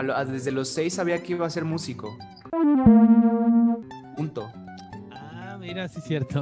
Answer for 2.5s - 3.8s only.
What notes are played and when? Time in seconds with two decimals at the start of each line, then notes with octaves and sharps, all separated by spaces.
2.53 E4
2.64 D4
2.75 C4
2.86 A3 A#3